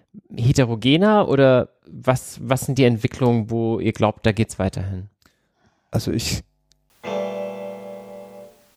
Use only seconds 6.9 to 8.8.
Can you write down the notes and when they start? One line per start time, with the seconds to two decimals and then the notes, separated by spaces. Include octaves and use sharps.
7.04 A#2 E3 G3 A3